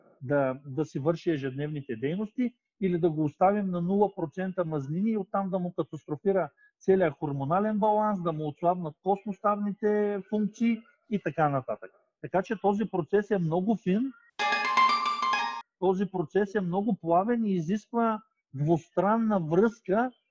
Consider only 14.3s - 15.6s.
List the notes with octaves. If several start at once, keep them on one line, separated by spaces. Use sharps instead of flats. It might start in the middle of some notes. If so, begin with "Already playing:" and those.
G#4 D5 G#5
G#5
C6
C6
D6
D6
C6
G#5
A#5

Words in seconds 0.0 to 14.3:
да, да си върши ежедневните дейности или да го оставим на 0% мазнини и оттам да му катастрофира целият хормонален баланс, да му отслабнат костноставните функции и така нататък. Така че този процес е много фин,